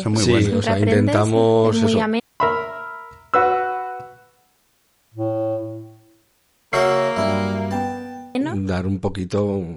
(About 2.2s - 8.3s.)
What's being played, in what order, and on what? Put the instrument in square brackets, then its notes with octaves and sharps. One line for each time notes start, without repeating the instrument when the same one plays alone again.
[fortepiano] A#4 E5 B5
F#4 B4 E6
[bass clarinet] A2
[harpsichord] C#3 F#4 E5 [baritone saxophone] A#3 [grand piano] C7
[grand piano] G2 F#3 G3 [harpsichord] E4
[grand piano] B3 G5 [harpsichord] A5